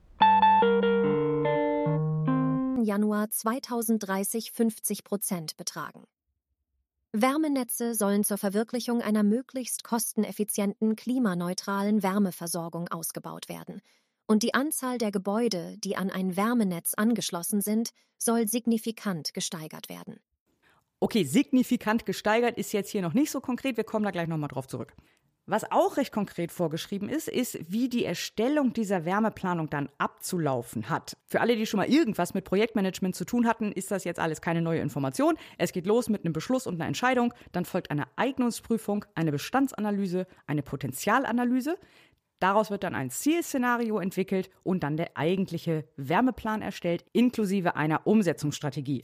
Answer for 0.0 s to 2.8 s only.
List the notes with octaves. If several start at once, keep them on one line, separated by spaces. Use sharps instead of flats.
G2 A5
A5
G3 A#4
A#4
D3
D4
D#3
C4